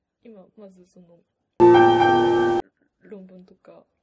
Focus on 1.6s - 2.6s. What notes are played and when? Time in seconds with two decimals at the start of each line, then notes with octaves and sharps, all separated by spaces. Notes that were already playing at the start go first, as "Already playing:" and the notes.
Already playing: A#2 F3 A5
1.74 G5
2.00 G5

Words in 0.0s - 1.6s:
今、まずその、